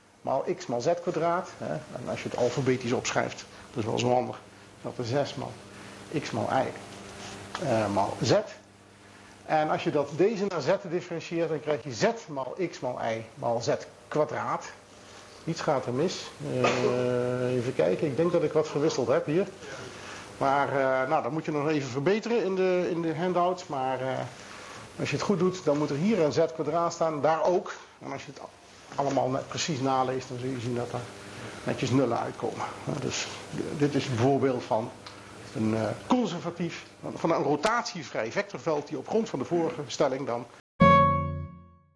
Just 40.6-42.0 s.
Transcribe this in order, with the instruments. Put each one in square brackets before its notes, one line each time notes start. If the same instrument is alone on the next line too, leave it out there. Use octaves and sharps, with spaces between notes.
[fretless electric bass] F2 D3 F3 A3 [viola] C#5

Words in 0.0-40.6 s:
maal x maal z kwadraat. Hè. En als je het alfabetisch opschrijft, dat is wel zo handig. Dat er 6 maal x maal i uh, maal z. En als je dat deze naar z differentieert, dan krijg je z maal x maal i maal z kwadraat. Iets gaat er mis. Uh, even kijken, ik denk dat ik wat verwisseld heb hier. Maar uh, nou, dat moet je nog even verbeteren in de, in de handout. Maar als je het goed doet, dan moet er hier een z kwadraat staan, daar ook. En als je het allemaal net precies naleest, dan zul je zien dat er netjes nullen uitkomen. Dus dit is een voorbeeld van een uh, conservatief, van een rotatievrij vectorveld die op grond van de vorige stelling dan